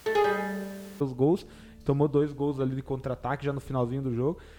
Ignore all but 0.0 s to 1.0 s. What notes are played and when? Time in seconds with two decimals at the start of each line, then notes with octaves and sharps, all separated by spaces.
0.06 A3
0.15 G#4
0.24 G3